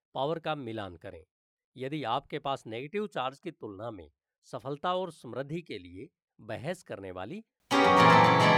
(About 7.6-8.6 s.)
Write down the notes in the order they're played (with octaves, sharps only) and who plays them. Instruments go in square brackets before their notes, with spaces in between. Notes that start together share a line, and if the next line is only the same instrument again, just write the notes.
[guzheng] B3 C#4 G4 G#4 A#4 C#5
F#2
A#2 E3 F#3 C4 A#4
A4 E5
C#3 A4
E3 G#3 B3 B4 D5 E5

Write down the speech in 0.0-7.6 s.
पावर का मिलान करें। यदि आपके पास नेगेटिव चार्ज की तुलना में सफलता और समृद्धि के लिए बहस करने वाली